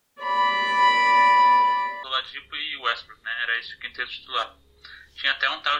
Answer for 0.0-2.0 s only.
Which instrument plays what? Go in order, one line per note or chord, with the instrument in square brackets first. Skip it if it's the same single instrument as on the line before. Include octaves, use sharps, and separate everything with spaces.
[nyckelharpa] D5 B5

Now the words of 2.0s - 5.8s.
Oladipo e Westbrook, né? Era esse o quinteto titular. Tinha até um tal